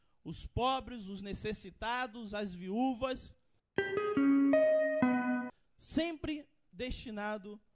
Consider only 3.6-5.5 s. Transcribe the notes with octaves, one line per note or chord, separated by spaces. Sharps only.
G4
G#4
C#4
D#5
B3